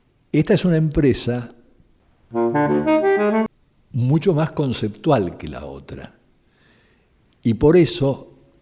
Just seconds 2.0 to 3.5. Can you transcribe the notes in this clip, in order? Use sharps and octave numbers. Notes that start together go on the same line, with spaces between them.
A#2
D3
D2
D#4
G4
G#3
A3